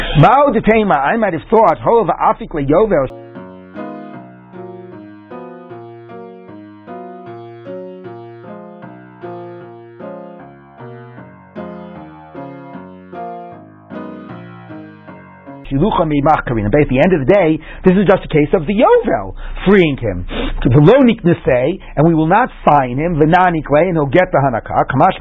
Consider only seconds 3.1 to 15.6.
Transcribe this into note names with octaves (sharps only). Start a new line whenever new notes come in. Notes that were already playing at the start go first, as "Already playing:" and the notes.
Already playing: A#2 C#4
F#2
D#3 G#3 B3 F4
B1
A#2 F#3
G#2
F3 B3 F#4
A#2
F#3 A#3
G#2
F#3 B3 F4
A#2
F#3 C#4
A#2
F3 G#3
B1
A#2 F3
A#2
F3 G#3 C#4
C#2
B2 A#3
F#1
F2 F3 G#3
D#2
C#3 F3
F#2
F3 A#3 F4
G#1
F#2 D#3 G#3 B3
A#1
G#2 D#3
F#1
C#3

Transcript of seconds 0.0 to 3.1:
Mao detema, I might have thought, Afik Yovel,